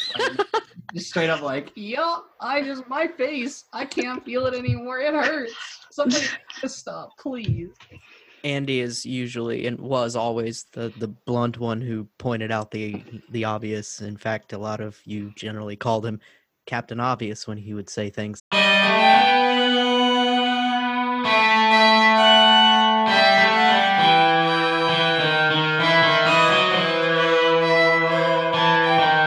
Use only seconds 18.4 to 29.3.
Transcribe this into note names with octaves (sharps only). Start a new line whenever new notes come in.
G3 D#5
A3
G5
B3
F#5
A3 E5
E5
F#5
G3 E5
A3
F#5
G3
E3 G5
G5
E3
D#3
D#3
E3 E5
D#3
E3 D#5
F#3
E3 C5
B4
E5
C5
E3 A5
G5
D#3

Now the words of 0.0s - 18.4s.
Like, just straight up like, yup, I just, my face, I can't feel it anymore. It hurts. Somebody just stop, please. Andy is usually and was always the the blunt one who pointed out the the obvious. In fact, a lot of you generally called him Captain Obvious when he would say things.